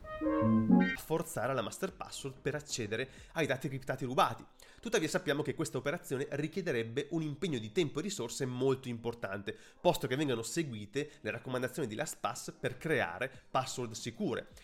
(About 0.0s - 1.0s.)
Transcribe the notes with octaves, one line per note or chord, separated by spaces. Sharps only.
D#5
D#4 A#4 C5 C#5
A2 C5
F#3 A#3 C4 C#4 F#4 G#4
F6 G6 A#6 C7 D7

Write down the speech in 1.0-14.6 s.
forzare la master password per accedere ai dati criptati rubati. Tuttavia sappiamo che questa operazione richiederebbe un impegno di tempo e risorse molto importante, posto che vengano seguite le raccomandazioni di LastPass per creare password sicure.